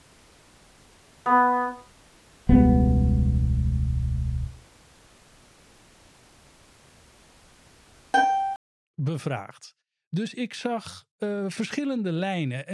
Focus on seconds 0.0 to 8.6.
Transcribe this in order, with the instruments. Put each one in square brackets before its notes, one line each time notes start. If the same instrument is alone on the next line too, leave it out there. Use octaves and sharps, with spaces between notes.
[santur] B3
[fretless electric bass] E1 C#2 G3 B3
[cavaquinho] G5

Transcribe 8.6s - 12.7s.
bevraagd. Dus ik zag uh, verschillende lijnen.